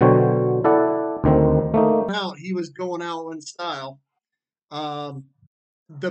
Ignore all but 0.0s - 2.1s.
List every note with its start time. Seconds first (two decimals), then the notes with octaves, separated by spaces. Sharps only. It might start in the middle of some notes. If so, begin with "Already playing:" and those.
0.01 B2 D3 F#3 C5 C#5 G5
0.64 E4 A4 D5 F#5
1.24 D2 D#3 C4
1.74 A3 A#3 D#4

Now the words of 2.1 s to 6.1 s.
out, he was going out in style. Um, the